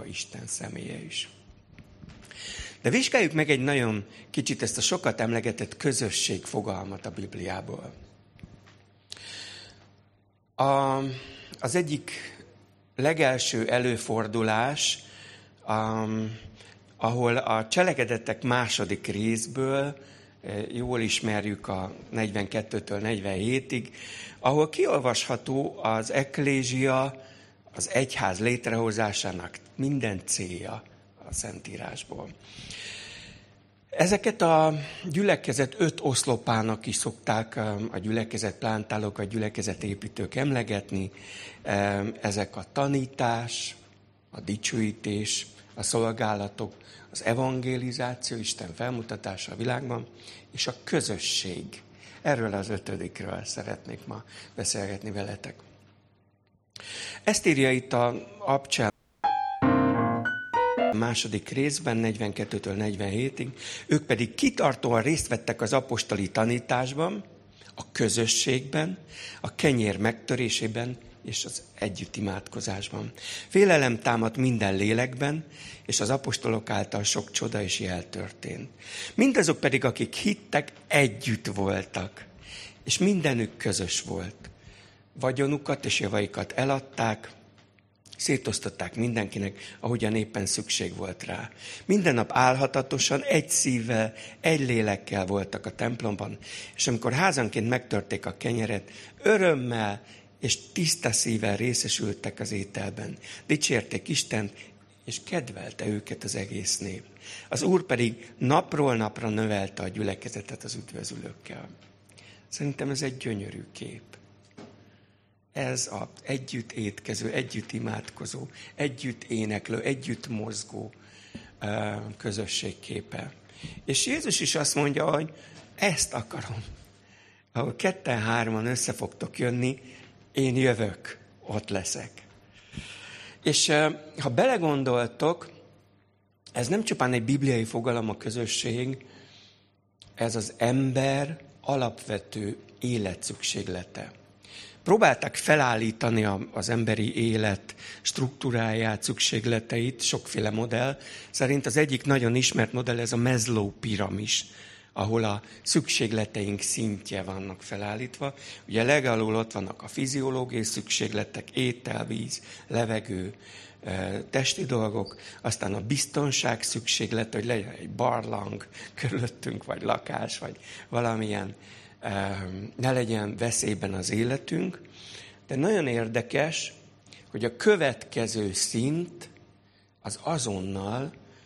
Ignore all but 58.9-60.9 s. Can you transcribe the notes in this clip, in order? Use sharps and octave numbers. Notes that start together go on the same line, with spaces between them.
G5 G#5
G2 C3 D#3 A#3 C4
G#1 A#2
F#6
B4 A#5
B3 D5 E5 F5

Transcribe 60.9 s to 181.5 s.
második részben, 42-től 47-ig. Ők pedig kitartóan részt vettek az apostoli tanításban, a közösségben, a kenyér megtörésében és az együtt imádkozásban. Félelem támadt minden lélekben, és az apostolok által sok csoda és jel történt. Mindazok pedig, akik hittek, együtt voltak, és mindenük közös volt. Vagyonukat és javaikat eladták, Szétosztották mindenkinek, ahogyan éppen szükség volt rá. Minden nap álhatatosan, egy szívvel, egy lélekkel voltak a templomban, és amikor házanként megtörték a kenyeret, örömmel és tiszta szívvel részesültek az ételben. Dicsérték Istent, és kedvelte őket az egész nép. Az Úr pedig napról napra növelte a gyülekezetet az üdvözülőkkel. Szerintem ez egy gyönyörű kép ez az együtt étkező, együtt imádkozó, együtt éneklő, együtt mozgó közösségképe. És Jézus is azt mondja, hogy ezt akarom. Ahol ketten-hárman össze fogtok jönni, én jövök, ott leszek. És ha belegondoltok, ez nem csupán egy bibliai fogalom a közösség, ez az ember alapvető életszükséglete próbálták felállítani az emberi élet struktúráját, szükségleteit, sokféle modell. Szerint az egyik nagyon ismert modell ez a Maslow piramis, ahol a szükségleteink szintje vannak felállítva. Ugye legalul ott vannak a fiziológiai szükségletek, étel, víz, levegő, testi dolgok, aztán a biztonság szükséglete, hogy legyen egy barlang körülöttünk, vagy lakás, vagy valamilyen ne legyen veszélyben az életünk, de nagyon érdekes, hogy a következő szint az azonnal